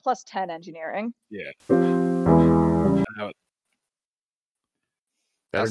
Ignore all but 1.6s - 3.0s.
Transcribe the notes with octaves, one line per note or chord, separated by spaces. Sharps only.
F3 C4 G4
E2 E3 G#3 E4
C#3 E3 G3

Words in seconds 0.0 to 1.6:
plus ten engineering. Yeah.